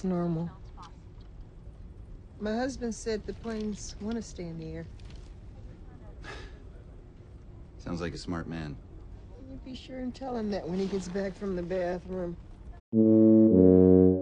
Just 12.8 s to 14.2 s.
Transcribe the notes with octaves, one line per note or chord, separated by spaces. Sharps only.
A2
F#2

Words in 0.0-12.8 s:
normal. My husband said the planes want to stay in the air. Sounds like a smart man. You be sure and tell him that when he gets back from the bathroom.